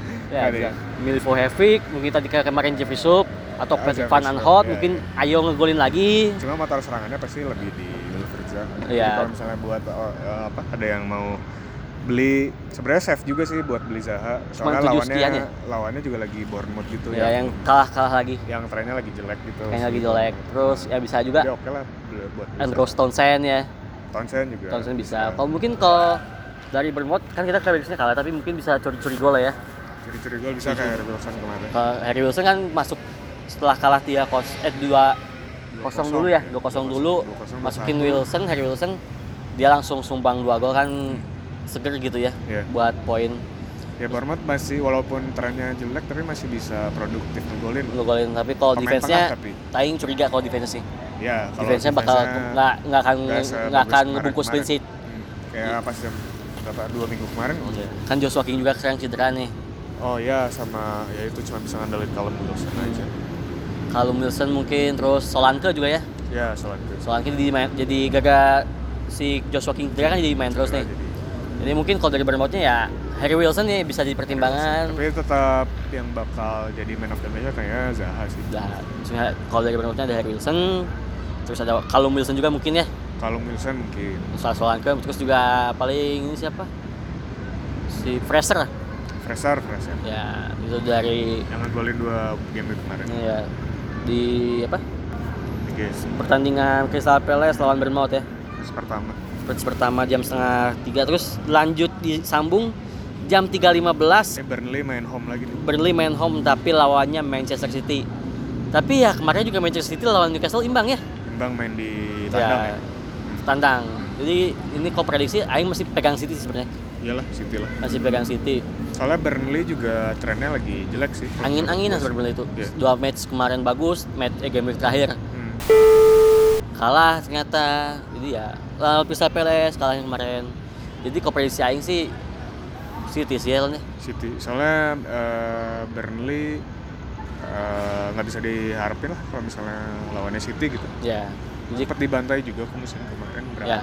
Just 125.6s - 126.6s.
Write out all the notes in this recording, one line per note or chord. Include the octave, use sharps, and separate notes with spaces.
A4